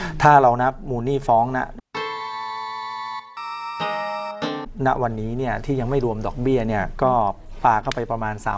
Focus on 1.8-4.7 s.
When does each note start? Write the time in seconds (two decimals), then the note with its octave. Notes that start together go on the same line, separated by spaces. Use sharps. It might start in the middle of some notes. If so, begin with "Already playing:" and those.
1.95 A4 C5 A5 B5 C#6
3.37 A#5 D6 E6
3.80 G#3 C5 D#5
4.42 D3 C4 D4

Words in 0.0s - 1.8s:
ถ้าเรานับมูลหนี้ฟ้องณ